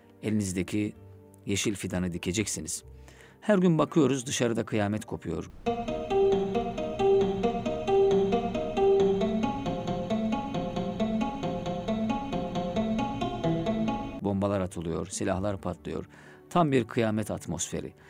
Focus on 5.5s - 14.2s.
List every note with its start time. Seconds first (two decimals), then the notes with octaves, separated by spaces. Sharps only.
5.67 A#3
5.88 D#4
6.11 G4
6.32 F#3
6.55 A#3
6.78 D#4
6.99 G4
7.21 F#3
7.44 A#3
7.66 D#4
7.88 G4
8.11 F#3
8.32 A#3
8.55 D#4
8.77 G4
9.00 F#3
9.21 A3
9.43 C#4
9.66 F3
9.88 F3
10.10 A3
10.33 C#4
10.55 F3
10.77 F3
11.00 A3
11.21 C#4
11.43 F3
11.66 F3
11.88 A3
12.10 C#4
12.33 F3
12.55 F3
12.76 A3
12.99 C#4
13.21 F4
13.44 E3
13.66 A3
13.88 C#4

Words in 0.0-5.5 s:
elinizdeki yeşil fidanı dikeceksiniz. Her gün bakıyoruz dışarıda kıyamet kopuyor,